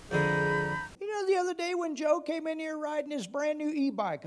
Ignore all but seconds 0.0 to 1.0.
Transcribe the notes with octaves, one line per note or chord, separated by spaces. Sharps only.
F2 D3 G#3 G#4 A#5 B5 G6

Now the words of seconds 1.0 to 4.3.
You know, the other day when Joe came in here riding his brand new e-bike,